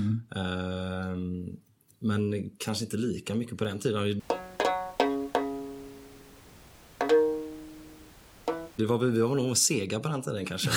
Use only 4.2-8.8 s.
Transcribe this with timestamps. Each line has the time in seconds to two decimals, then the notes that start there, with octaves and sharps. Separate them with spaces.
4.30 F#3
4.60 G#3
4.65 F#3
5.00 C#3
5.35 C#3
7.01 C#3
7.09 D#3
8.48 E3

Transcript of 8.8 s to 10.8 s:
Det var, vi var nog sega på den tiden kanske.